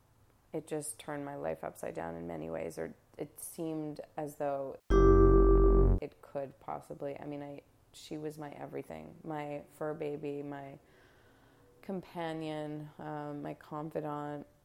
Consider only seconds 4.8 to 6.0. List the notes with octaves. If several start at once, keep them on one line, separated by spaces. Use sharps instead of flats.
F#1 E4 G4 D6